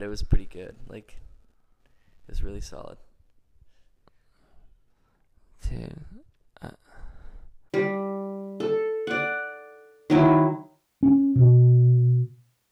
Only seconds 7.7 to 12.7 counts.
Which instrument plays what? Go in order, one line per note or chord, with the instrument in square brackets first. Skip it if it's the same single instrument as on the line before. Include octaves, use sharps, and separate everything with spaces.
[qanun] G3
A4
D5 F#5
D#3 F#3 E4
[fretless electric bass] C#4
B2